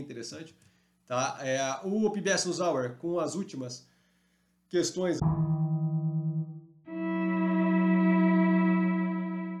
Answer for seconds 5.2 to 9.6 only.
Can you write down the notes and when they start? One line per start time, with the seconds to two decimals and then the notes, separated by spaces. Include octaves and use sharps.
5.21 D#3 E3
6.89 F#3 E4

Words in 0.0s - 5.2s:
interessante. Tá? É, o PBS NewsHour, com as últimas questões